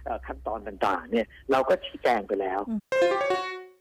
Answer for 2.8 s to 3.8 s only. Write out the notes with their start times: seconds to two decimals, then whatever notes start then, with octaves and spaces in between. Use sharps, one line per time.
2.92 C5
3.02 F4
3.11 G4
3.21 C#5
3.30 F#4